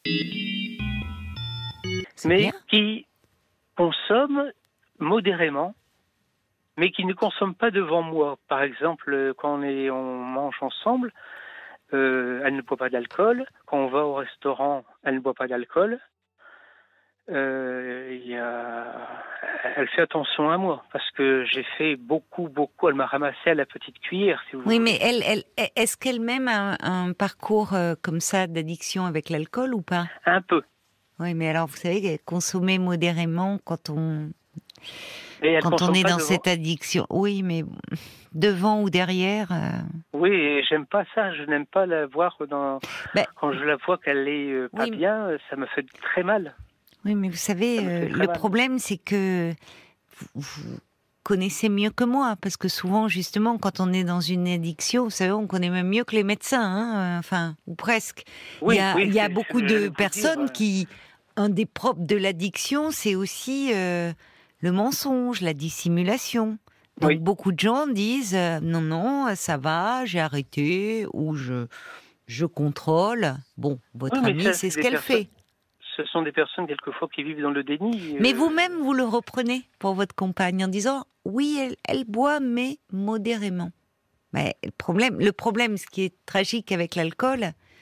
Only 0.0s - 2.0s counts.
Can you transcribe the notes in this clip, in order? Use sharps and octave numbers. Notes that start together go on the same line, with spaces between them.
E3 F3 B3 D4 D#4 G#4
G3 A#3
C2 B2 G#3
E2
A#2 A5
G#2 F#3 F#4